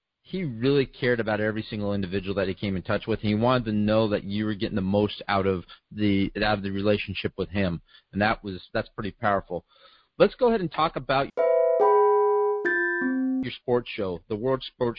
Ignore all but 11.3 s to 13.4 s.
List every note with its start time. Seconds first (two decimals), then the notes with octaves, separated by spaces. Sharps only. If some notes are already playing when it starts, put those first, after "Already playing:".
11.37 B4 C5 E5
11.80 G#4 G5 B5
12.65 F4 G6 A6
13.01 C4